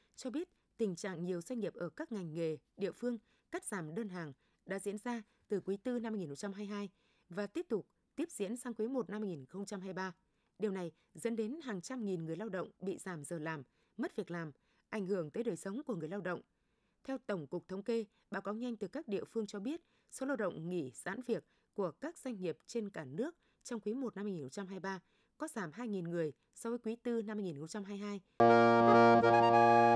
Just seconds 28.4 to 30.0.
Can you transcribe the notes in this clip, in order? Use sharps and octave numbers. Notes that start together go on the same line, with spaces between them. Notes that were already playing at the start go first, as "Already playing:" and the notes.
Already playing: A#2 A#3
A#4
G#4
A#4
A#2 A#3 A#4
G#5
A#5
G#5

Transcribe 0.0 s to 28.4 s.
cho biết tình trạng nhiều doanh nghiệp ở các ngành nghề, địa phương cắt giảm đơn hàng đã diễn ra từ quý 4 năm 2022 và tiếp tục tiếp diễn sang quý 1 năm 2023. Điều này dẫn đến hàng trăm nghìn người lao động bị giảm giờ làm, mất việc làm, ảnh hưởng tới đời sống của người lao động. Theo Tổng cục Thống kê, báo cáo nhanh từ các địa phương cho biết số lao động nghỉ giãn việc của các doanh nghiệp trên cả nước trong quý 1 năm 2023 có giảm 2.000 người so với quý 4 năm 2022,